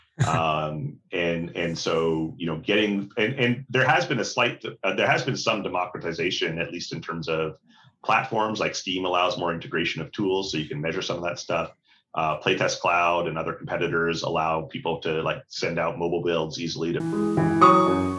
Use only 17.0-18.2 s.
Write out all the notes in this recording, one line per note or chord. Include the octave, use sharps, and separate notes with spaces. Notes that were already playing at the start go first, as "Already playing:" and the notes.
Already playing: E3
G#3
E3
F#3 C#6 D#6
F#2